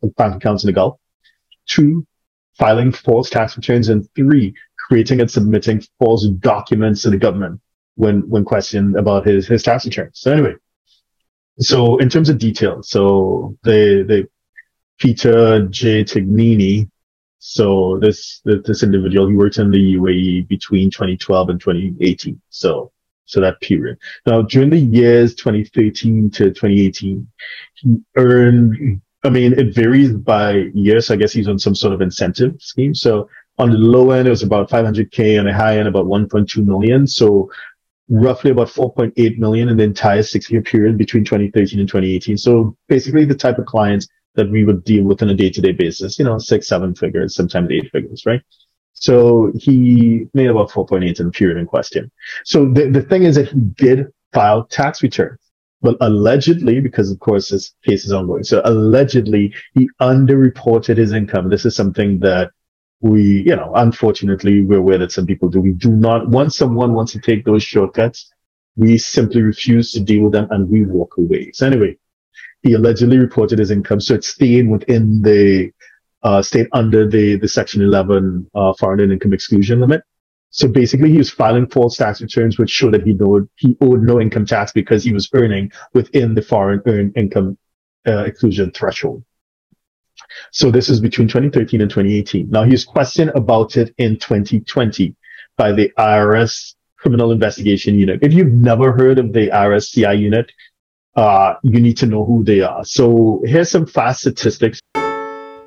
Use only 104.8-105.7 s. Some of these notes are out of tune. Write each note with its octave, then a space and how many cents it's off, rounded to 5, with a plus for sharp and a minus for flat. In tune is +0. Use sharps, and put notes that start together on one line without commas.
C#4 +0 A4 +0